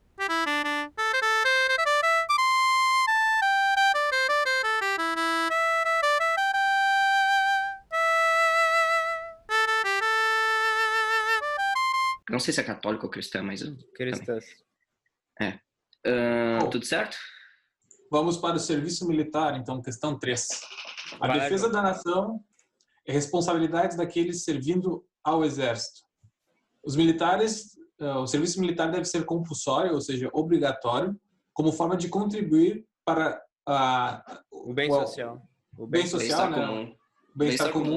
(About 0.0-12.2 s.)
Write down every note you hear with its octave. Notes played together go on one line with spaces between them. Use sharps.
G4
E4
D4
D4
A4
C5
A4
C5
C5
E5
D5
E5
D6
C6
A5
G5
G5
D5
C5
D5
C5
A4
G4
E4
E4
E5
E5
D5
E5
G5
G5
E5
A4
A4
G4
A4
D5
G5
C6
C6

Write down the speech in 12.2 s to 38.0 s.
Não sei se é católico ou cristã, mas. Cristãs. É. Uh, tudo certo? Vamos para o serviço militar, então, questão 3. A Vai, defesa da nação é responsabilidade daqueles servindo ao exército. Os militares, uh, o serviço militar deve ser compulsório, ou seja, obrigatório, como forma de contribuir para uh, o bem o, social. O bem, bem social, né? Comum. O bem-estar comum.